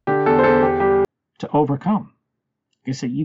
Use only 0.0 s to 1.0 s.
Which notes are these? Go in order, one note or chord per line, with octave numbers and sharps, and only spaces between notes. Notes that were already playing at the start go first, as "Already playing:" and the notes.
D3 G4
E2 A4
C5
E2 A4
E2 G4
G3 G4